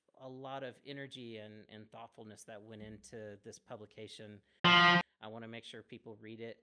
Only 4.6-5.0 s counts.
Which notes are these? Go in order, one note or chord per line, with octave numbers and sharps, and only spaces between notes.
F3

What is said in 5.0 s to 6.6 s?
I want to make sure people read it.